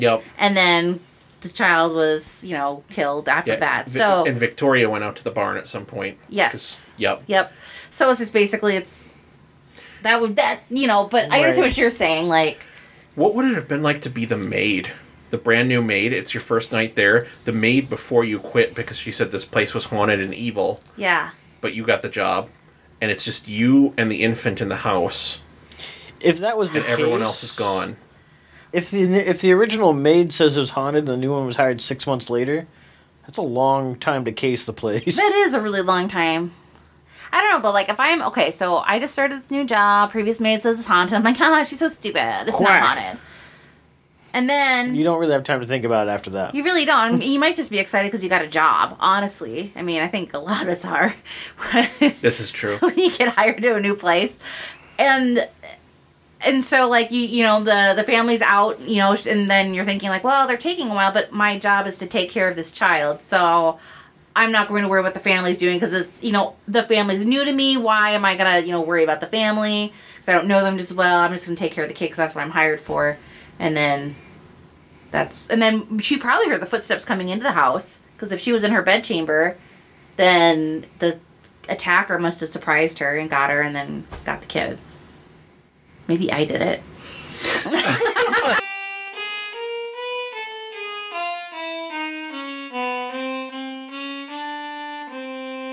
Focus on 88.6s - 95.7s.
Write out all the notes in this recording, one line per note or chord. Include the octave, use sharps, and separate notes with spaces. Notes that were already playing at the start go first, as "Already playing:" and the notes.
Already playing: G4
G#4
A#4
B4
A4
G#4
F4
E4
D#4
C#4
B3
C4
C4
C#4
D4
C4